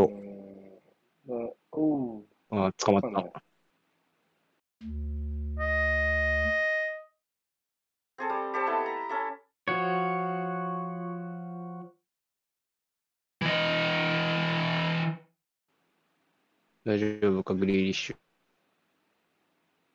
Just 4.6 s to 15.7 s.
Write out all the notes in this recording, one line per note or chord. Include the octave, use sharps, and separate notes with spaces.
D2
D#5
C4 G#4 A4
G3
G4 A4 C5 A5
A3 B3 E4 D#5
A#5
C#4 A4 E5
F3 F#4 C#5
E3 D#5